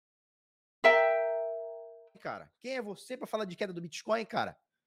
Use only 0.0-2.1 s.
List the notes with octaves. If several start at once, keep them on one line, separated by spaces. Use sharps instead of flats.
A#4 E5 G5